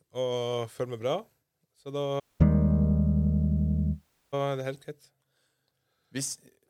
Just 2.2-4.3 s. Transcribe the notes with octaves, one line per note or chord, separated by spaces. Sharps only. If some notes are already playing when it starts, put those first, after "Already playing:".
D#2 D#3 G3 G#3